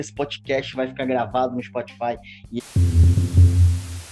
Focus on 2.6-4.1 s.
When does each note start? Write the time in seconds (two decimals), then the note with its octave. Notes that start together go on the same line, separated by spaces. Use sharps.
2.76 F2
2.90 E2
3.03 F2
3.17 F2
3.37 F2